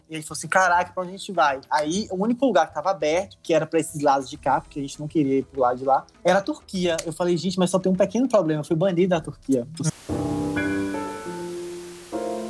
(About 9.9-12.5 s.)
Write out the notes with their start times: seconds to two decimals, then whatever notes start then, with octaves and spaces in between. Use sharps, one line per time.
10.09 C2 G2 A#2 E3
10.56 G2 G3 F#6 G#6 C7 D7
10.94 A4
11.26 F3
12.12 A3 E4 F4 A#4 C5 C#5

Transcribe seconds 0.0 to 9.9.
E aí falou assim: caraca, pra onde a gente vai? Aí o único lugar que tava aberto, que era pra esses lados de cá, porque a gente não queria ir pro lado de lá, era a Turquia. Eu falei, gente, mas só tem um pequeno problema. Eu fui banido da Turquia por É.